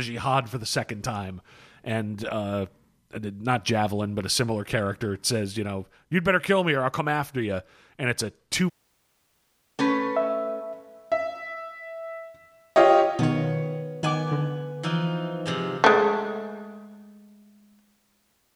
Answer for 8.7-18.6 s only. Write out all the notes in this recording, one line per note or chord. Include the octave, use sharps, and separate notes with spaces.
A3 C#4 B4
E5
E5
F4 G4 C#5 D#5
B2 D#3 B3 C#5
D#3 B3 G#5 D6
D3
E3 F3 D#4
C3 F3 G#3
G#3 A3